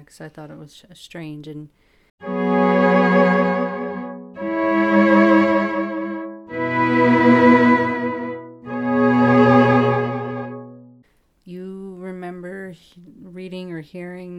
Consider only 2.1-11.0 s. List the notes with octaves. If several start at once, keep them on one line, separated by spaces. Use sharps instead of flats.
F#3 B3 G#4 C#5
G#3 E4 C#5
B2 B3 E4 B4
B2 B3 G#4 C#5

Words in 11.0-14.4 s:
you remember reading or hearing